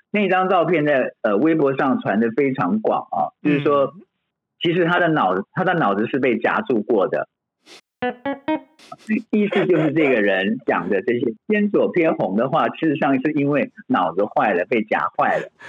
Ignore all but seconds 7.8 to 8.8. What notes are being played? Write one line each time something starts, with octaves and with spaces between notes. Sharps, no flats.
B3
C#4
D#4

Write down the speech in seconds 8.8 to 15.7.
意思就是这个人讲的这些偏左偏红的话，事实上是因为脑子坏了被夹坏了，